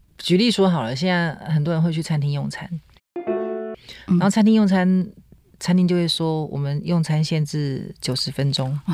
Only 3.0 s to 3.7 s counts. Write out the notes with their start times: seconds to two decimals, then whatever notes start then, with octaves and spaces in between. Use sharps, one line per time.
3.16 F4
3.27 A3 F#4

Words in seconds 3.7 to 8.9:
嗯、然后餐厅用餐，餐厅就会说我们用餐限制九十分钟，